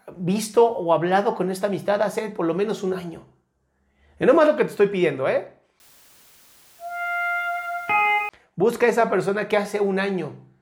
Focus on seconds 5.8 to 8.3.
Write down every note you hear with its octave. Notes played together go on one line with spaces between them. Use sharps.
F5
G#4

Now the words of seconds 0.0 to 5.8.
visto o hablado con esta amistad hace por lo menos un año. Y no más lo que te estoy pidiendo, ¿eh?